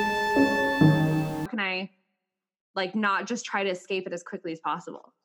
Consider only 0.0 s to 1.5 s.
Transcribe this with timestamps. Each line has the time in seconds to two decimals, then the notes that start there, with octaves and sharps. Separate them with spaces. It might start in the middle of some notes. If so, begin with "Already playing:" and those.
Already playing: G#3 A5
0.36 C#4
0.81 D#3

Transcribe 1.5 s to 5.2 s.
can i like not just try to escape it as quickly as possible?